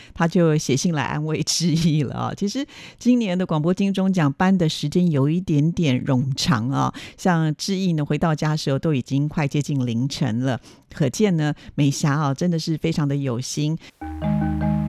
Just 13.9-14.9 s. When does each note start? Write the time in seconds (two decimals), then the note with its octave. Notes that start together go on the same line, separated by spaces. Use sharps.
14.01 D#2
14.22 D#3 G#3
14.42 D#2
14.61 D#3 G#3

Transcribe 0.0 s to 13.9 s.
她就写信来安慰志毅了啊。其实今年的广播金钟奖颁的时间有一点点冗长啊，像志毅呢回到家的时候都已经快接近凌晨了。可见呢，美霞啊，真的是非常的有心。